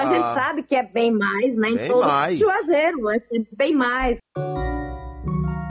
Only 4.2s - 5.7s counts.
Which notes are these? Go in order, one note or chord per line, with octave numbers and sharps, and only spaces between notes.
D3 F#4 C#5 F#5 D6
A#1 D4 F5 B5 A#6
C2
C#2 D#3 F#3 C#6
F5 A#5